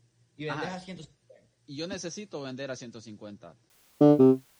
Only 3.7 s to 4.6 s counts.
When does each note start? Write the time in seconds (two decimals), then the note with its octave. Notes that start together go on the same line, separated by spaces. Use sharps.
4.01 D3
4.19 C3